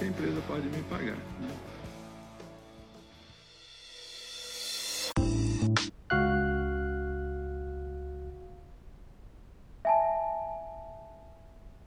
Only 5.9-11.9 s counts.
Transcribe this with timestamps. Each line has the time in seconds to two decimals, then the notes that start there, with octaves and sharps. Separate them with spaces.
6.10 C#2 F#4 F5 F#6
9.85 E5 G#5 A5